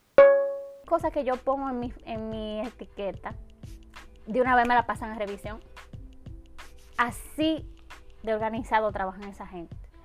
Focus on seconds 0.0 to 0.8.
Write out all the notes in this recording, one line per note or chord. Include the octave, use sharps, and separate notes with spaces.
C#5